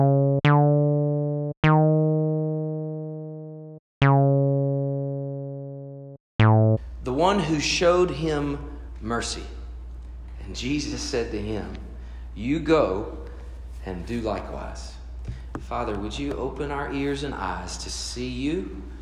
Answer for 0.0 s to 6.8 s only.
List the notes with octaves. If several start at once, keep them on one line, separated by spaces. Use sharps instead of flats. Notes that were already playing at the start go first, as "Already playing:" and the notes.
Already playing: C#3
D3
D#3
C#3
A2